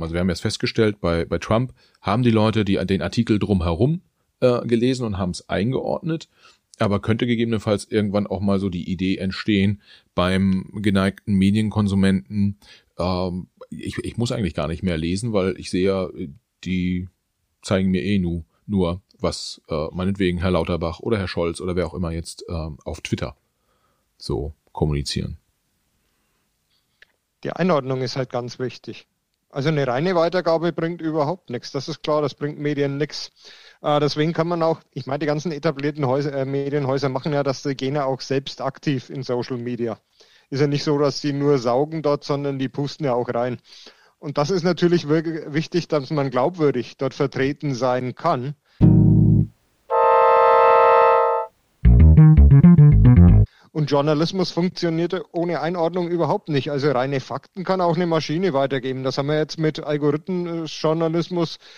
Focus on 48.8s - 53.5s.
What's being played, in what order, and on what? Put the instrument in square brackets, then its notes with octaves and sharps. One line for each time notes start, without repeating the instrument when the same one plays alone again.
[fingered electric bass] A1 A2 D#3 F#3
[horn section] A#4 C5 D#5 E5 A5
[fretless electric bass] A#1
D#2
D#3
C#2
C#3
F3
D3
G#1
B2
F2
G#1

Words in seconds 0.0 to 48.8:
Also wir haben jetzt festgestellt, bei, bei Trump haben die Leute die, den Artikel drumherum äh, gelesen und haben es eingeordnet. Aber könnte gegebenenfalls irgendwann auch mal so die Idee entstehen beim geneigten Medienkonsumenten, ähm, ich, ich muss eigentlich gar nicht mehr lesen, weil ich sehe ja, die zeigen mir eh nur, nur was äh, meinetwegen Herr Lauterbach oder Herr Scholz oder wer auch immer jetzt äh, auf Twitter so kommunizieren. Die Einordnung ist halt ganz wichtig. Also eine reine Weitergabe bringt überhaupt nichts. Das ist klar, das bringt Medien nichts. Äh, deswegen kann man auch, ich meine, die ganzen etablierten Häuser, äh, Medienhäuser machen ja, dass die gehen ja auch selbst aktiv in Social Media. Ist ja nicht so, dass sie nur saugen dort, sondern die pusten ja auch rein. Und das ist natürlich wirklich wichtig, dass man glaubwürdig dort vertreten sein kann.